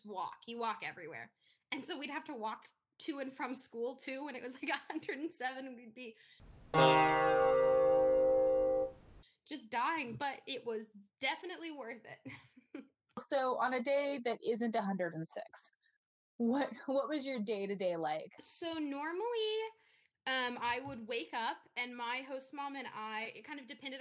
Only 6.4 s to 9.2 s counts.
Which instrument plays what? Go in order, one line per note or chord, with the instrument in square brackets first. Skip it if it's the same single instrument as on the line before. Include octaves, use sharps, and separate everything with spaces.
[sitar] C3 D#3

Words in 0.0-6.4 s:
walk. You walk everywhere. And so we'd have to walk to and from school too when it was like 107 we'd be